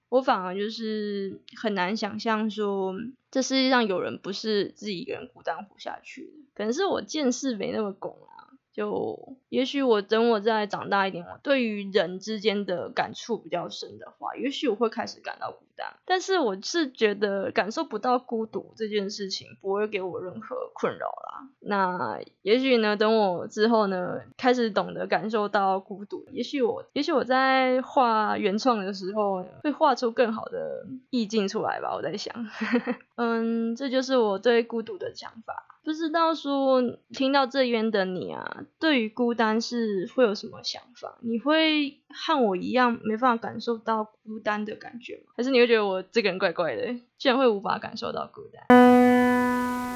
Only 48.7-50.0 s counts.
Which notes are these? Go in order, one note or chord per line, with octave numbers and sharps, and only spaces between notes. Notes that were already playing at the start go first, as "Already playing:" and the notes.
Already playing: B3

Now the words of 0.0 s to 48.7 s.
我反而就是很难想象说，这世界上有人不是自己一个人孤单活下去的。可能是我见识没那么广啊，就也许我等我再长大一点，我对于人之间的感触比较深的话，也许我会开始感到孤单。但是我是觉得感受不到孤独这件事情不会给我任何困扰啦。那也许呢，等我之后呢，开始懂得感受到孤独，也许我，也许我在画原创的时候会画出更好的意境出来吧。我在想，嗯，这就是我对孤独的想法。不知道说听到这边的你啊，对于孤单是会有什么想法？你会和我一样没办法感受到孤单的感觉吗？还是你会觉得我这个人怪怪的，居然会无法感受到孤单？